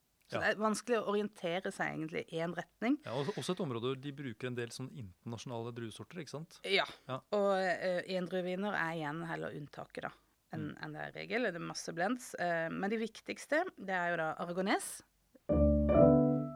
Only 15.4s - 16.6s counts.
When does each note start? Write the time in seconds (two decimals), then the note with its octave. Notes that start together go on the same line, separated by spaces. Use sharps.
15.49 D2 D5
15.89 D5
15.94 D3 B3 E5